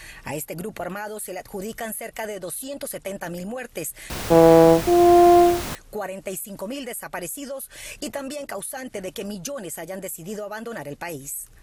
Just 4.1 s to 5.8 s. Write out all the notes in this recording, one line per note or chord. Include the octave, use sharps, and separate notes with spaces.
E3
F4